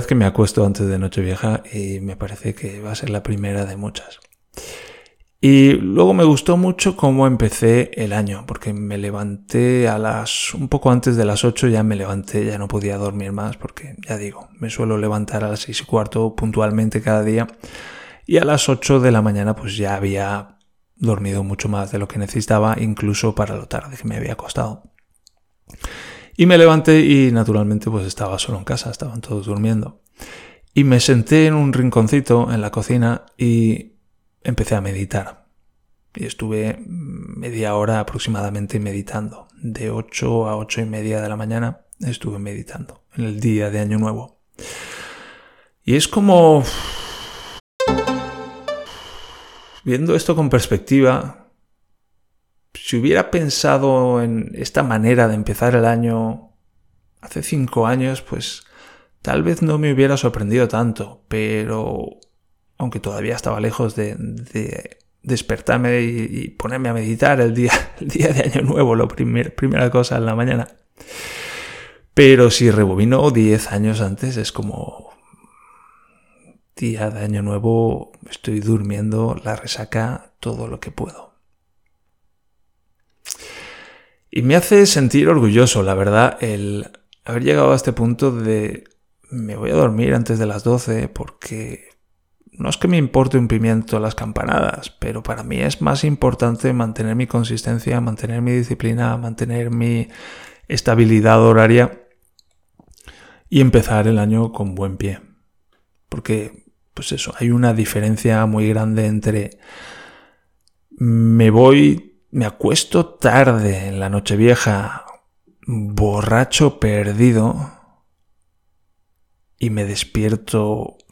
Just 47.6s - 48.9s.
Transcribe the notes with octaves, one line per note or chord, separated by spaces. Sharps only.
C5
C2 C3 G3 C4 A4
A4
C4 C5
D5